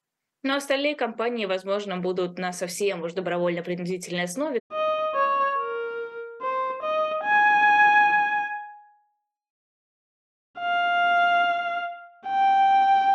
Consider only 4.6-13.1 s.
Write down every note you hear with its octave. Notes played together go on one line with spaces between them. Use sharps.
D#5
C#5
A#4
C5
D#5
G#5
F5
G5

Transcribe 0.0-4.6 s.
Но остальные компании, возможно, будут на совсем уж добровольно-принудительной основе.